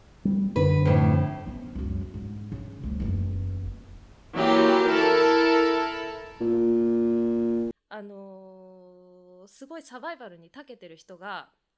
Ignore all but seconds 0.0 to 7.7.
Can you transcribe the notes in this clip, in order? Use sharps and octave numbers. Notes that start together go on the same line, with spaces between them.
G3
F#2 D3 D4 B4
F2 A2
B3 C#4
C#2 F#2
G#2
C#3
D2 G3
F#1 E2
E3 F#3 A#3 G4
E4 A4 A#4
A#2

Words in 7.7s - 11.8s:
あのーすごいサバイバルに長けてる人が